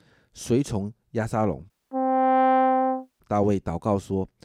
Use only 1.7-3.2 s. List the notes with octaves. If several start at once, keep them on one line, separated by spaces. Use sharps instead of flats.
C4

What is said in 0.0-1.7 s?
随从亚沙龙。